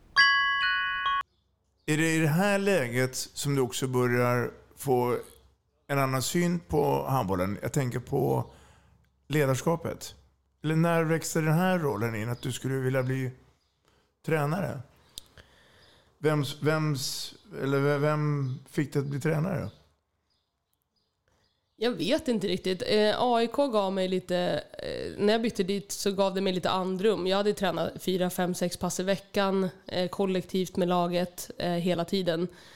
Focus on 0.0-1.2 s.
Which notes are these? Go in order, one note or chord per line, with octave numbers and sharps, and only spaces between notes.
C#6 G#6 B6 F#7
F#6 A#6 D#7 F#7
C#6